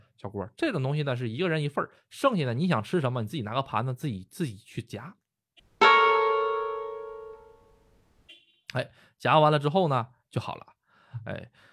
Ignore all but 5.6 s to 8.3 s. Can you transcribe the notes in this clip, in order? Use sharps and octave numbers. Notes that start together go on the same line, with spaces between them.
A4 A#4 C#5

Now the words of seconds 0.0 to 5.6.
小锅。这种东西呢是一个人一份剩下的你想吃什么，你自己拿个盘子自己自己去夹，